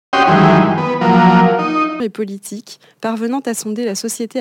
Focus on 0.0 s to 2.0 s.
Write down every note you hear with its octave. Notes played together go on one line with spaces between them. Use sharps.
C#4 F#4 G4 D#5 G5 C6
F#2 D#3 E3 G3 G#3
B3
F3 F#3 A#3
D#4